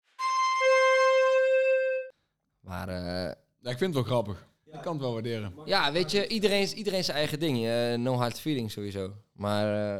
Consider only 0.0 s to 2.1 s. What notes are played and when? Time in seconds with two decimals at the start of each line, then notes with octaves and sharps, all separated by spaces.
0.19 C6
0.60 C5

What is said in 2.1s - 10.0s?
Maar eh, Ja, ik vind het wel grappig. Ik kan het wel waarderen. ja, weet je, iedereen, iedereen zijn eigen ding. Eh, no hard feelings sowieso. Maar